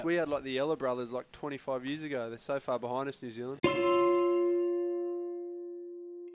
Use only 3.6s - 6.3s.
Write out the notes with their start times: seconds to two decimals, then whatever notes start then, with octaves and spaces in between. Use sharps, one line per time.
3.64 F4 C#5 C6 E6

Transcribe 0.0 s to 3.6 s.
We had like the Yellow Brothers like 25 years ago. They're so far behind us, New Zealand.